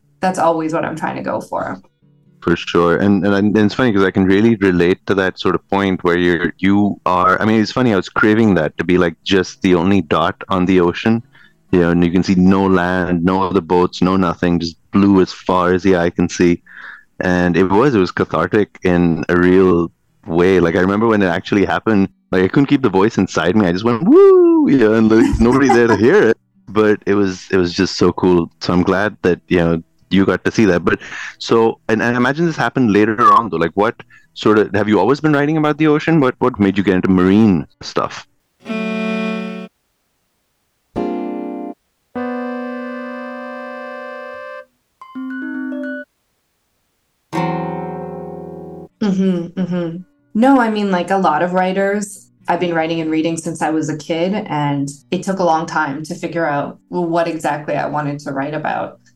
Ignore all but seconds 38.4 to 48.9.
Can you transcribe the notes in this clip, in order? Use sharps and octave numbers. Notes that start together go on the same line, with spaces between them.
F#3 A3
G3 A#3 C4 D4 F4 G#4
B3 C5 D5
C6
C4
F#6
D#4
C4
D5
F#6
E2 F#3 C4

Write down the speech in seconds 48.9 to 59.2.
Mm-hmm, mm-hmm. No, I mean like a lot of writers. I've been writing and reading since I was a kid, and it took a long time to figure out what exactly I wanted to write about.